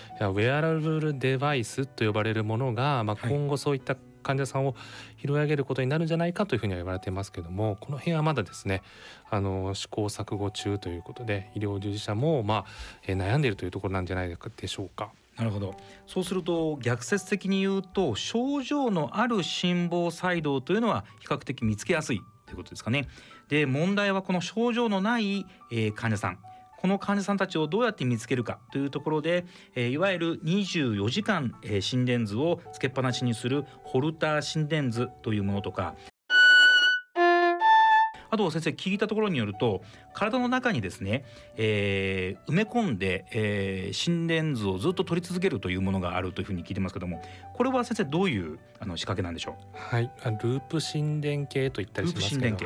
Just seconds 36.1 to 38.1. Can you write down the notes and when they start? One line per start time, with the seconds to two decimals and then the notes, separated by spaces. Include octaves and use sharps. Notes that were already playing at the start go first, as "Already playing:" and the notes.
36.32 F#6
37.17 F4
37.62 A5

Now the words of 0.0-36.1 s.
ウェアラブルデバイスと呼ばれるものが、まあ、今後そういった患者さんを拾い上げることになるんじゃないかというふうには言われていますけどもこの辺はまだですねあの試行錯誤中ということで医療従事者も、まあえ、悩んでいるというところなんじゃないでしょうか。なるほどそうすると逆説的に言うと症状のある心房細動というのは比較的見つけやすいということですかね。で問題はこの症状のない、えー、患者さんこの患者さんたちをどうやって見つけるかというところで、えー、いわゆる24時間、えー、心電図をつけっぱなしにするホルター心電図というものとか